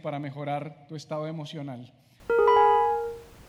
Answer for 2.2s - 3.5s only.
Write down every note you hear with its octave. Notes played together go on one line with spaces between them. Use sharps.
A#4
G#4
B5
G#5
A#4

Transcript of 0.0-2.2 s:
para mejorar tu estado emocional.